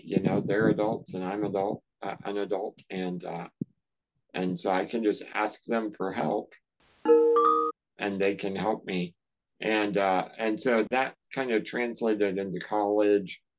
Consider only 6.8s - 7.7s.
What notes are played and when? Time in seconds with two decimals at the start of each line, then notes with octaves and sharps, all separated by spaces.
7.05 D#4 A#4
7.36 D6
7.45 D#6